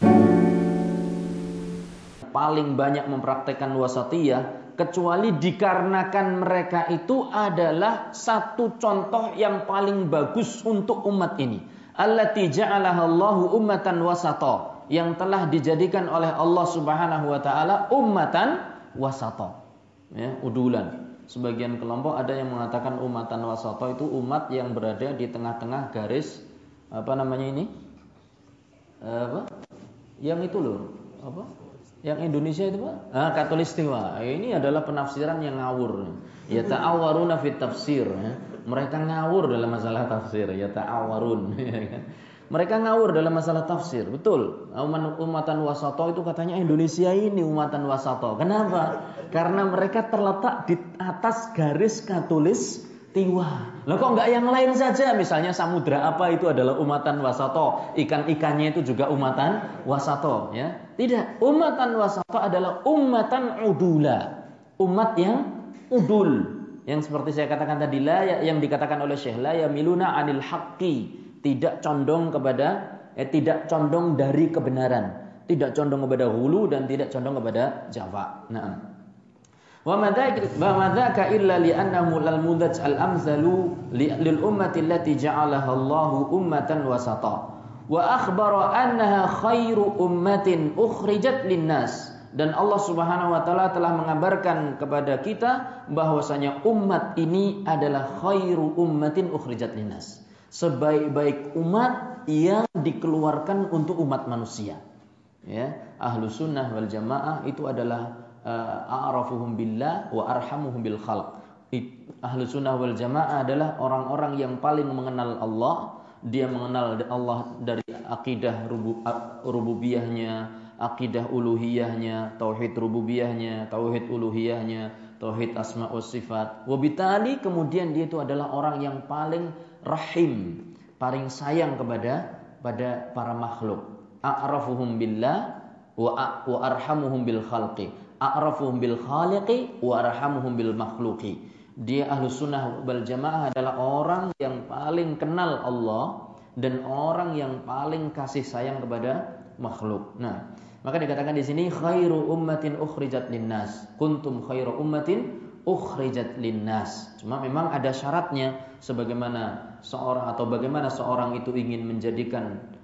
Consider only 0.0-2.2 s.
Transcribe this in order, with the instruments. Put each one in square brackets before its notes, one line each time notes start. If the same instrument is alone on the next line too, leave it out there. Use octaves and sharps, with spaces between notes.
[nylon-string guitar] F3 A3 C#4 D4 F4 F#4